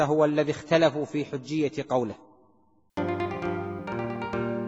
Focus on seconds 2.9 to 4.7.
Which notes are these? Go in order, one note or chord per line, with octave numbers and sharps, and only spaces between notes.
G2 F3 D4
F4
F4
G4
G2 F3 G4
A#2 G3 A#4
G4
G4
A#4
A#2 G3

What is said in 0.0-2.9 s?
هو الذي اختلفوا في حجية قوله.